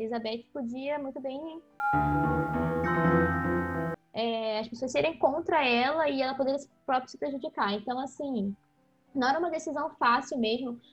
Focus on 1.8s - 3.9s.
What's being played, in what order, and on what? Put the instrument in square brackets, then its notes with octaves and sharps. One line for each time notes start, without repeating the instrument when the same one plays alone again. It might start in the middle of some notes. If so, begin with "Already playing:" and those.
Already playing: [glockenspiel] G#5 F6
[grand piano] D2 D3
E3
D#2 D#3
E2 E3
[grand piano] F3 [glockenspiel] C6 E6 G6 A#6 C#7
[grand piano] E3
F2 F3
F2 F3
E3